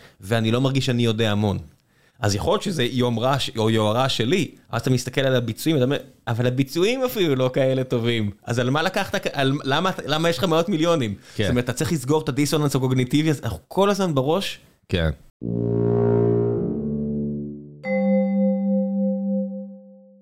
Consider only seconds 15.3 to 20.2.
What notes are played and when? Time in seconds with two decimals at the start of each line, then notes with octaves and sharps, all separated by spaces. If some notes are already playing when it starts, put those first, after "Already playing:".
15.42 A#1
16.56 D2
17.84 G3 C5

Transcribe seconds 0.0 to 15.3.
ואני לא מרגיש שאני יודע המון. אז יכול להיות שזה יומרה ש- או יוהרה שלי, אז אתה מסתכל על הביצועים, ואתה אומר, אבל הביצועים אפילו לא כאלה טובים. אז על מה לקחת, על, למה, למה יש לך מאות מיליונים? כן. זאת אומרת, אתה צריך לסגור את הדיסוננס הקוגניטיבי, אז אנחנו כל הזמן בראש כן,